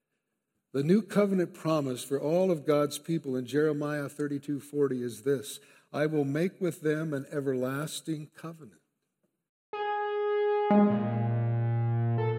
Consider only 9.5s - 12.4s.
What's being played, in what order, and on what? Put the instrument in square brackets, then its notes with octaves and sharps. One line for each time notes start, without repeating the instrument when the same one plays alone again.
[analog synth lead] G#4
[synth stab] G#3
[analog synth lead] A#2
A4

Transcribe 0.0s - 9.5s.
The new covenant promise for all of God's people in Jeremiah 32:40 is this: I will make with them an everlasting covenant.